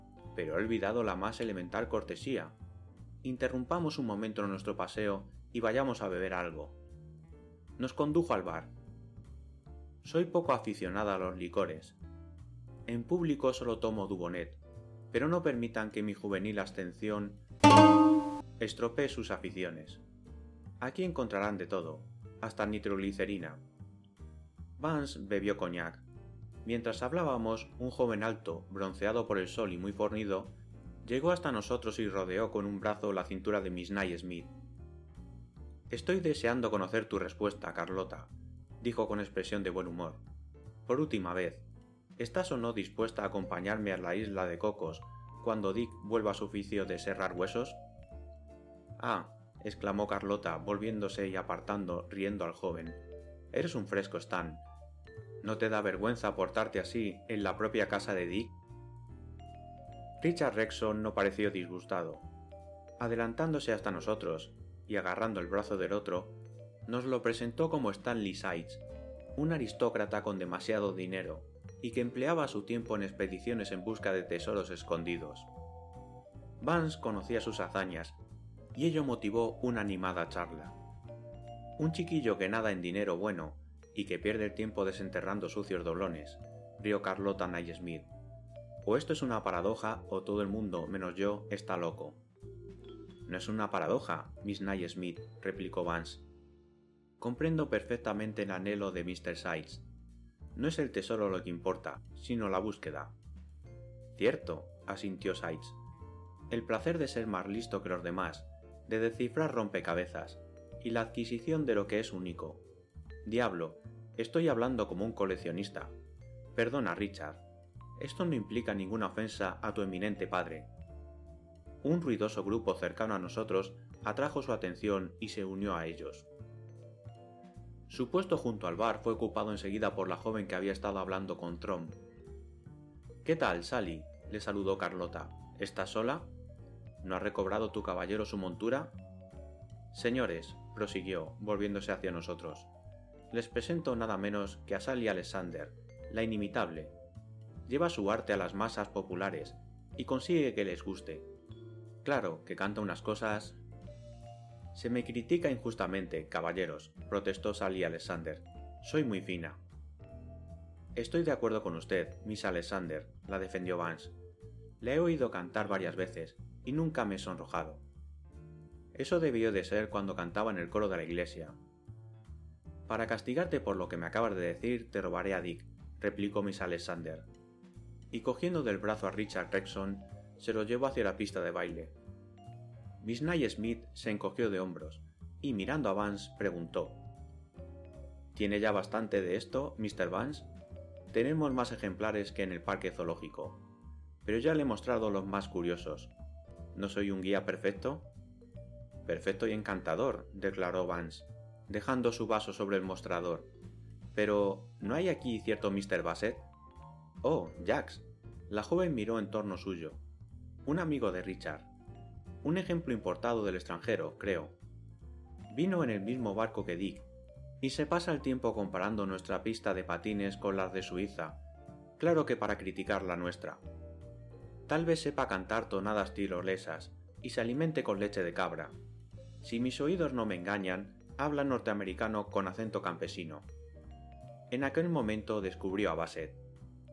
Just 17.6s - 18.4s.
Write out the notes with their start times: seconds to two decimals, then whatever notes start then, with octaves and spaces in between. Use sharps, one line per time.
17.64 D4
17.70 C#4
17.77 D#4